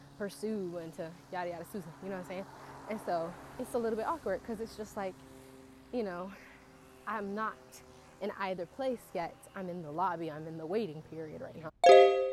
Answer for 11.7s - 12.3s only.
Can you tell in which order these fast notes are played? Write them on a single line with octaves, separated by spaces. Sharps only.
F5 C5 G4 D#5